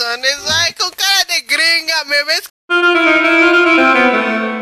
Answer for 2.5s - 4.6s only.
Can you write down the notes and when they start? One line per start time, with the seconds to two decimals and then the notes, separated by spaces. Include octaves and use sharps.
2.70 F4
2.83 F4
2.95 E4
3.06 D#4
3.24 E4
3.41 F4
3.53 F4
3.66 E4
3.78 C4
3.95 B3
4.13 A3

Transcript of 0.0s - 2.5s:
¿Dónde soy? Con cara gringa, ¿me ves?